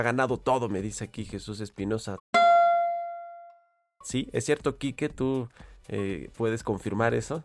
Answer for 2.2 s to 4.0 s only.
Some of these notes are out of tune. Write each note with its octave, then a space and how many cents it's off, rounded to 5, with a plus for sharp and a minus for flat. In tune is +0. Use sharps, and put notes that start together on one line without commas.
F5 -25